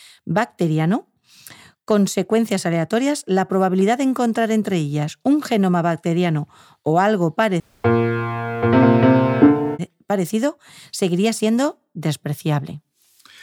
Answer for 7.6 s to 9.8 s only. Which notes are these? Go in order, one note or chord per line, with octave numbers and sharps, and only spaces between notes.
A#2
A#2
C3
A#2
C3
D3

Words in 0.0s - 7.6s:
bacteriano, consecuencias aleatorias, la probabilidad de encontrar entre ellas un genoma bacteriano o algo